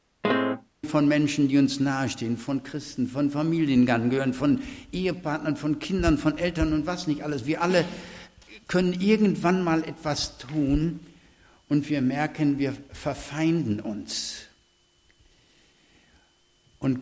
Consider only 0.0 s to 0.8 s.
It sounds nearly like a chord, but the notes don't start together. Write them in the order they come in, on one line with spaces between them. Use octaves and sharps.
G#3 A2 C4